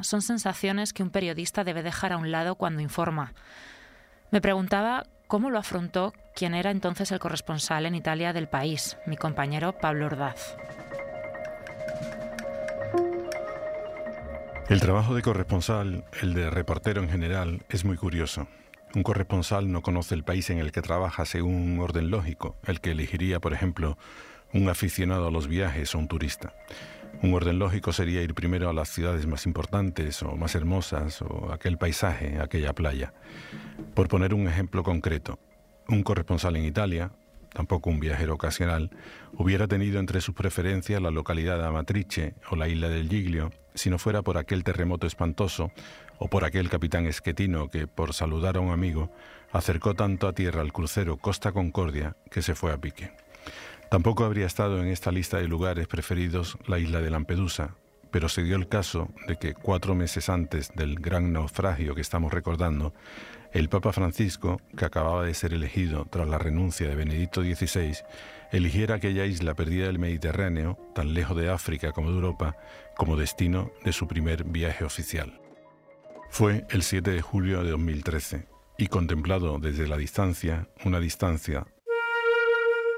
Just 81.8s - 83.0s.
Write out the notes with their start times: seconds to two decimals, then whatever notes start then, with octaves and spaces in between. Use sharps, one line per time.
81.87 A#4